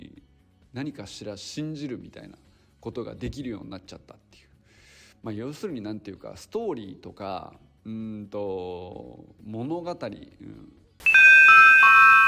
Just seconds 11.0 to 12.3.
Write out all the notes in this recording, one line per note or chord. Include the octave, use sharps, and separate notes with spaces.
E7
G6 D#7
E6
C#6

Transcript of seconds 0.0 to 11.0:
何かしら信じるみたいなことができるようになっちゃったっていう、まあ、要するに何ていうかストーリーとかうんと物語、うん